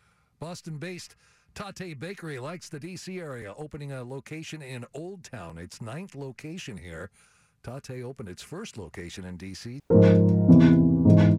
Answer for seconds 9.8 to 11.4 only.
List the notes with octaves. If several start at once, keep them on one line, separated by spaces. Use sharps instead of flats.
G#2 F3 A#4 C5
E2 C3 E3
G#2 E3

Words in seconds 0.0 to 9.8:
Boston based Tatte Bakery likes the D.C. area, opening a location in Old Town, its ninth location here. Tatte opened its first location in D.C.